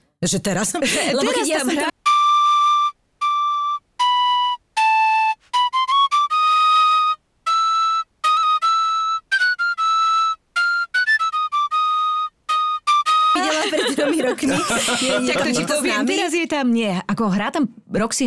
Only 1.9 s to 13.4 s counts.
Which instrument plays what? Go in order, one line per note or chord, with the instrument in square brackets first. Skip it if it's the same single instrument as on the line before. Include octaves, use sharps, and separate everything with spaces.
[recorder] D6
D6
B5
A5
B5
C6
C6
C#6
D6
D#6
E6
D#6
E6
D#6
E6
G6
F#6
F6
E6
F6
F#6
A6
E6
D#6
D6
D#6
D#6
D6
D#6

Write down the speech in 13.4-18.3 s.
videla pred tromi rokmi. Je, je Tak to tam ti poviem, teraz je tam, nie, ako hrá tam Roxy